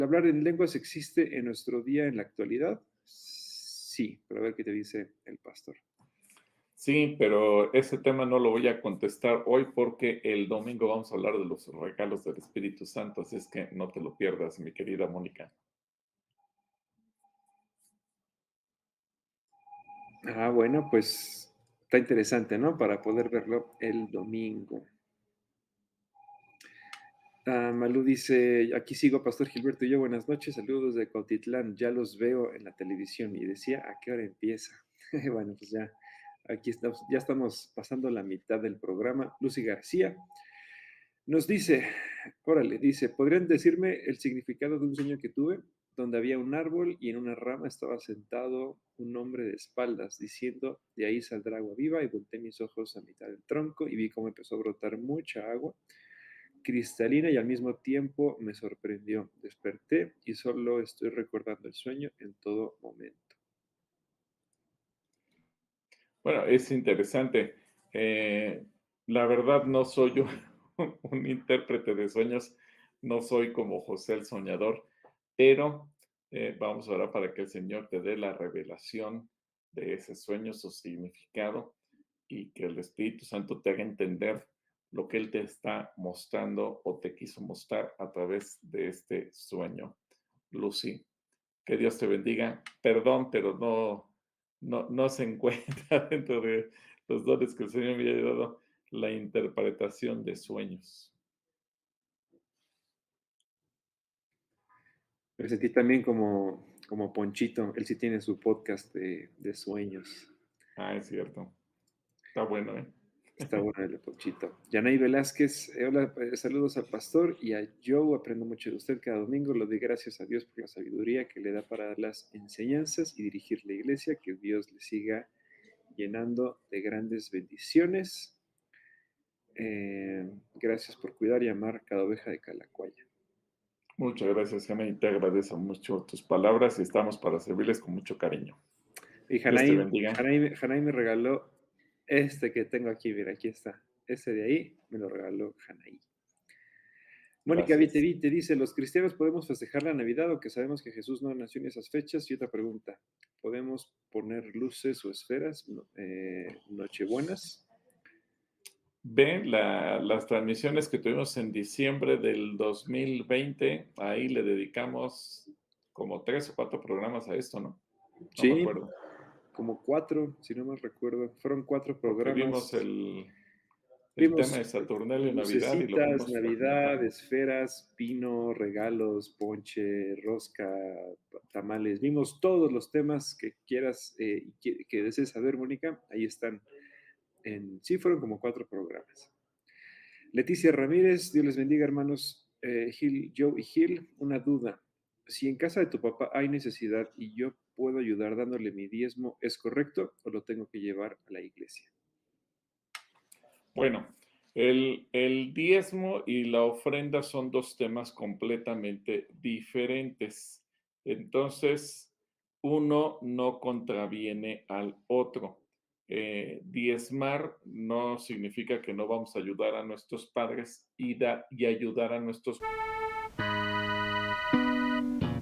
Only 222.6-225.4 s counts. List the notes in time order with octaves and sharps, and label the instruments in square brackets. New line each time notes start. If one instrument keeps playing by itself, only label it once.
[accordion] A4
[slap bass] G#2 [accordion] D#5 B5 F#6
[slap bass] B3 D4
E2 A#2 C#3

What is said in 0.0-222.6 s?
hablar en lenguas existe en nuestro día en la actualidad? Sí, pero a ver qué te dice el pastor. Sí, pero ese tema no lo voy a contestar hoy porque el domingo vamos a hablar de los regalos del Espíritu Santo, así es que no te lo pierdas, mi querida Mónica. Ah, bueno, pues está interesante, ¿no? Para poder verlo el domingo. Ah, Malú dice, aquí sigo, Pastor Gilberto y yo, buenas noches, saludos de Cautitlán, ya los veo en la televisión y decía, ¿a qué hora empieza? bueno, pues ya Aquí estamos, ya estamos pasando la mitad del programa. Lucy García nos dice, órale, dice, ¿podrían decirme el significado de un sueño que tuve? Donde había un árbol y en una rama estaba sentado un hombre de espaldas, diciendo, de ahí saldrá agua viva, y volteé mis ojos a mitad del tronco y vi cómo empezó a brotar mucha agua cristalina y al mismo tiempo me sorprendió. Desperté y solo estoy recordando el sueño en todo momento. Bueno, es interesante. Eh, la verdad no soy yo un intérprete de sueños, no soy como José el Soñador, pero Eh, vamos a orar para que el Señor te dé la revelación de ese sueño, su significado y que el Espíritu Santo te haga entender lo que Él te está mostrando o te quiso mostrar a través de este sueño. Lucy, que Dios te bendiga. Perdón, pero no, no, no se encuentra dentro de los dones que el Señor me ha dado la interpretación de sueños. Me sentí también como, como Ponchito, él sí tiene su podcast de, de sueños. Ah, es cierto. Está bueno, ¿eh? Está bueno el Ponchito. Yanay Velázquez, eh, hola, eh, saludos al pastor y a Joe, aprendo mucho de usted cada domingo, lo doy gracias a Dios por la sabiduría que le da para dar las enseñanzas y dirigir la iglesia, que Dios le siga llenando de grandes bendiciones. Eh, gracias por cuidar y amar cada oveja de Calacuaya. Muchas gracias, Jana, y te agradezco mucho tus palabras y estamos para servirles con mucho cariño. Y Hanay, me regaló este que tengo aquí, mira, aquí está. Ese de ahí me lo regaló Hanay. Mónica Vitevite dice, ¿los cristianos podemos festejar la Navidad o que sabemos que Jesús no nació en esas fechas? Y otra pregunta, ¿podemos poner luces o esferas eh, nochebuenas? Ven las transmisiones que tuvimos en diciembre del 2020, ahí le dedicamos como tres o cuatro programas a esto, ¿no? sí, como cuatro, si no me recuerdo. Fueron cuatro programas. Vimos el, tema de Saturnal y Navidad. Y Navidad, esferas, pino, regalos, ponche, rosca, tamales. Vimos todos los temas que quieras eh, y que desees saber, Mónica. Ahí están sí, fueron como cuatro programas. Leticia Ramírez, Dios les bendiga, hermanos eh, Gil, Joe y Gil. Una duda. Si en casa de tu papá hay necesidad y yo puedo ayudar dándole mi diezmo, ¿es correcto o lo tengo que llevar a la iglesia? Bueno, el, diezmo y la ofrenda son dos temas completamente diferentes. Entonces, uno no contraviene al otro. Eh, diezmar no significa que no vamos a ayudar a nuestros padres y, y ayudar a nuestros